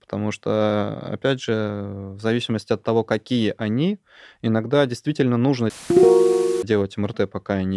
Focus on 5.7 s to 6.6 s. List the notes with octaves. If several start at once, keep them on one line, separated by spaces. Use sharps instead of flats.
F4
F#4
A#4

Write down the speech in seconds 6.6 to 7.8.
делать МРТ, пока они